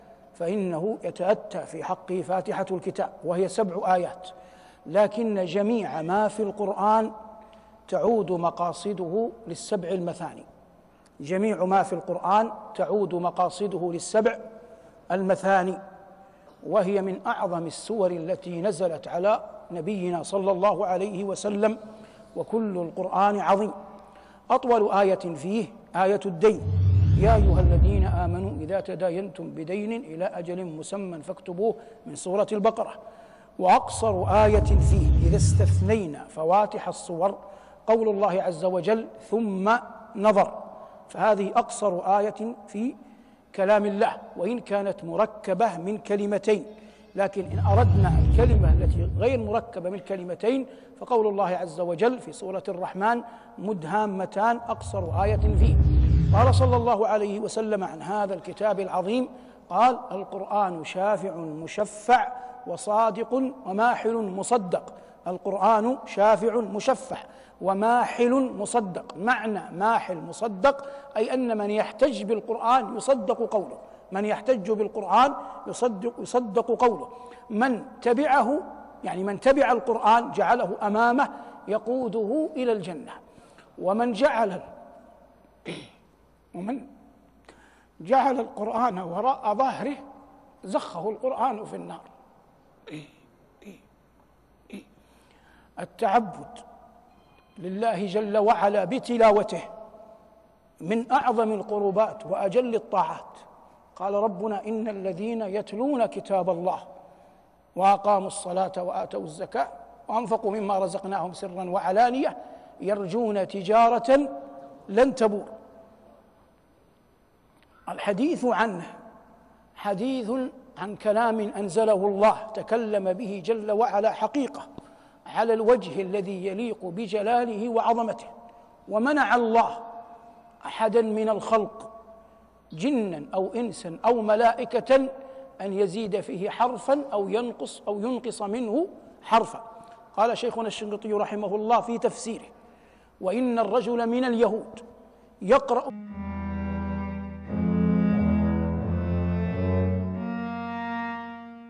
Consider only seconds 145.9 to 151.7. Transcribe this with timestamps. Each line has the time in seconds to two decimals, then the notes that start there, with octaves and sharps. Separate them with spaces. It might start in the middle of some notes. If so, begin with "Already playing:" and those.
Already playing: G#3
146.10 E2 G3
147.46 F2 G#3
148.13 E2
148.81 F2 A3
149.49 F#2
150.17 A#3